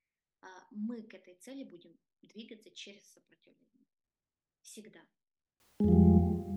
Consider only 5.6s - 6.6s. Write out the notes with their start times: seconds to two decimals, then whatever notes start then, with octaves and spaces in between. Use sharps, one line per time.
5.80 G#3
5.84 F2
5.88 F3
5.92 G3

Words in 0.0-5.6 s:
а, мы к этой цели будем двигаться через сопротивление. Всегда.